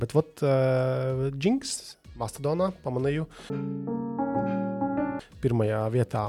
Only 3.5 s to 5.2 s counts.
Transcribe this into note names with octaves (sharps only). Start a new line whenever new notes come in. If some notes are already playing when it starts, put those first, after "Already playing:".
Already playing: C#3 G3 A4
A#3
C#4
A#2 G3 C#4
C#4
D4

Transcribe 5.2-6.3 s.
pirmajā vietā.